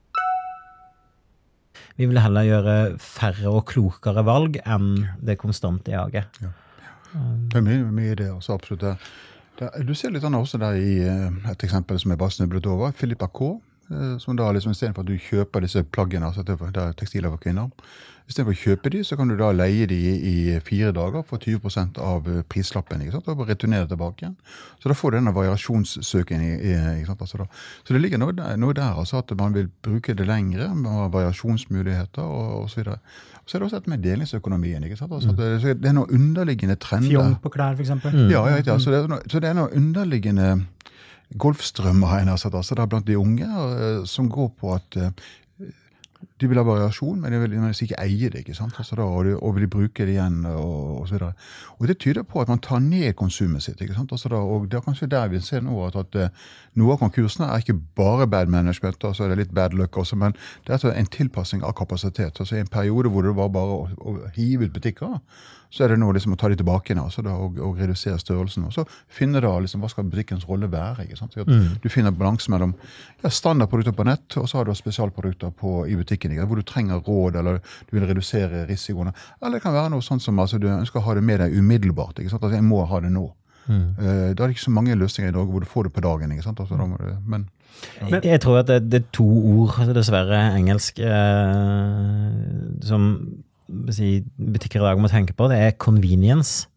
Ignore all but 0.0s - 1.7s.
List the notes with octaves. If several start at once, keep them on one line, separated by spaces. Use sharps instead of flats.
F#5 E6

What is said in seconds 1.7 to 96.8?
vi vil heller gjøre færre og klokere valg enn det konstante jaget. Ja. Det er mye, mye det, altså, absolutt. det. Det, du ser litt annet også der i eh, et eksempel som jeg bare snublet over. Filippa K. Eh, som da liksom Istedenfor at du kjøper disse plaggene, altså det er tekstiler for kvinner, istedenfor å kjøpe de, så kan du da leie de i fire dager for 20% av eh, prislappen. ikke sant? Og returnere tilbake igjen. Så da får du denne variasjonssøken. ikke sant? Altså da, så det ligger noe der, noe der altså at man vil bruke det lengre, man har variasjonsmuligheter og osv. Så er det også dette med delingsøkonomien. ikke sant? Altså, det, det, er noen underliggende trender. Fjong på klær, f.eks. Mm. Ja, ja, ja så, det noe, så, det er noen underliggende golfstrømmer altså, blant de unge uh, som går på at uh, de vil ha variasjon, men de vil, men ikke eie det. ikke sant? Altså da, og, de, og vil bruke det igjen, og, og så videre. Og det tyder på at man tar ned konsumet sitt. ikke sant? Altså da, og Det er kanskje der vi ser nå at, at uh, noe av konkursene er ikke bare bad management, altså det er litt bad luck også, men det er altså en tilpassing av kapasitet. altså I en periode hvor det var bare å, å hive ut butikker, så er det nå liksom å ta de tilbake igjen altså da, og, og, redusere størrelsen. Og så finne da liksom, hva skal butikkens rolle være. ikke sant? Mm. Du finner balanse mellom ja, standardprodukter på nett, og så har du spesialprodukter på, i butikken. Ikke? Hvor du trenger råd, eller du vil redusere risikoene. Eller det kan være noe sånt som altså, du ønsker å ha det med deg umiddelbart. ikke sant? Altså, Jeg må ha det nå. Mm. Uh, da er det ikke så mange løsninger i dag hvor du får det på dagen. ikke sant? Altså, du, men men, jeg tror at det, det, er to ord, dessverre engelsk, eh, som butikker i dag må tenke på, det er convenience.